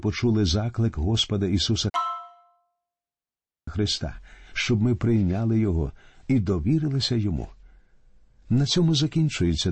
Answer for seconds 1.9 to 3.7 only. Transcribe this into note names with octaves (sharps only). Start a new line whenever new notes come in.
F5 B5 C6 E6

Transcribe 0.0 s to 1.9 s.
почули заклик Господа Ісуса